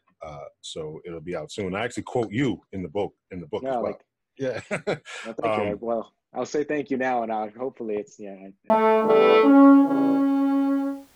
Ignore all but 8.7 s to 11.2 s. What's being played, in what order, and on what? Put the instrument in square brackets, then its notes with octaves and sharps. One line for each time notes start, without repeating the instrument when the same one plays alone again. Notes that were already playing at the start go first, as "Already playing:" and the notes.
Already playing: [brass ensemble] A3
E2 D3 G3 A3
C#4
E2 C#3 E3 G3 C#4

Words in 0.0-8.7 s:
uh, so it'll be out soon. I actually quote you in the book in the book yeah, as well. Like, yeah. well, um, well, I'll say thank you now, and I'll, hopefully it's yeah,